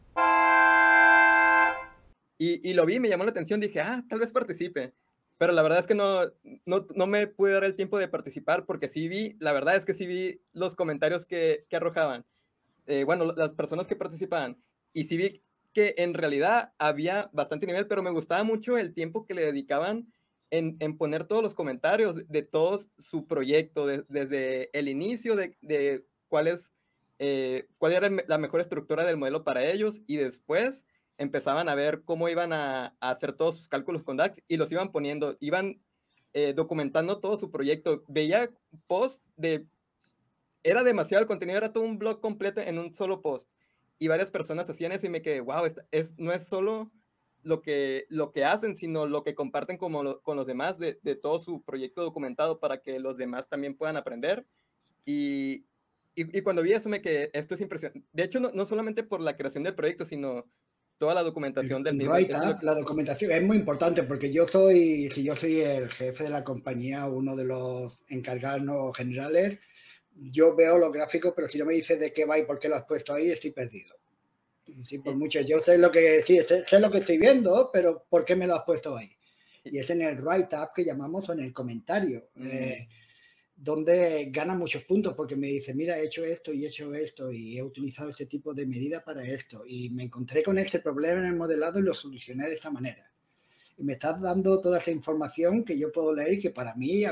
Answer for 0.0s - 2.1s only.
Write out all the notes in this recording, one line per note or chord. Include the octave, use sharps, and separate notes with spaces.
E4 C5 F5 G5 A5 C6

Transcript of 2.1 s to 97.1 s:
y, y, lo vi, me llamó la atención, dije, ah, tal vez participe. Pero la verdad es que no, no, no, me pude dar el tiempo de participar porque sí vi, la verdad es que sí vi los comentarios que, que arrojaban. Eh, bueno, las personas que participaban. Y sí vi que en realidad había bastante nivel, pero me gustaba mucho el tiempo que le dedicaban en, en poner todos los comentarios de todo su proyecto, desde el inicio de, de cuál, eh, cuál era la mejor estructura del modelo para ellos y después empezaban a ver cómo iban a, a hacer todos sus cálculos con DAX y los iban poniendo, iban eh, documentando todo su proyecto. Veía post de... Era demasiado el contenido, era todo un blog completo en un solo post y varias personas hacían eso y me quedé, wow, es, no es solo lo que, lo que hacen, sino lo que comparten como con los demás de, de, todo su proyecto documentado para que los demás también puedan aprender. Y, y, cuando vi eso me quedé, esto es impresionante. De hecho, no, no, solamente por la creación del proyecto, sino toda la documentación del nivel. La documentación es muy importante porque yo soy, si yo soy el jefe de la compañía, uno de los encargados generales, yo veo los gráficos, pero si no me dices de qué va y por qué lo has puesto ahí, estoy perdido. Sí, por mucho, yo sé lo que sí, sé, lo que estoy viendo, pero ¿por qué me lo has puesto ahí? Y es en el write-up que llamamos o en el comentario, mm. eh, donde gana muchos puntos porque me dice, mira, he hecho esto y he hecho esto y he utilizado este tipo de medida para esto y me encontré con este problema en el modelado y lo solucioné de esta manera me estás dando toda esa información que yo puedo leer y que para mí a